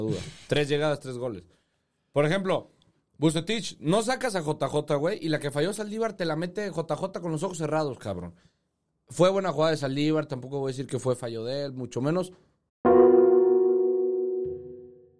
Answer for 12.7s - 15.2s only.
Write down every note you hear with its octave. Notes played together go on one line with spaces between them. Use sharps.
B3 F4 F#4 A#4 B4